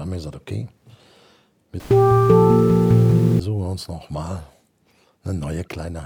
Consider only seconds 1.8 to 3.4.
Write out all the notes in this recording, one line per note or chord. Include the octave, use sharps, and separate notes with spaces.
A#2 G4
A#2
F3 A4
A#3
F3
A#2
E3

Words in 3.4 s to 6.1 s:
suchen uns nochmal eine neue kleine